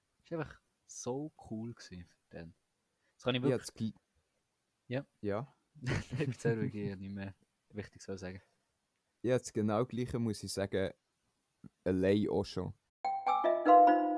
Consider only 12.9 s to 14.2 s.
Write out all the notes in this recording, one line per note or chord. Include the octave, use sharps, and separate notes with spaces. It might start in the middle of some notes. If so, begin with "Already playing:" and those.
G5
G5 G#5 D6 E6
F4 D#5 E5
D#4 A#4 B4 F5 C6
D#4 F4 C5 B5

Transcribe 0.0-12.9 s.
war einfach so cool gewesen dann. Das kann ich Ich wirklich... gl- Ja. Ja. ich erzähle wirklich nicht mehr wichtig so sagen. Ja, das genau gleiche muss ich sagen, allein auch schon.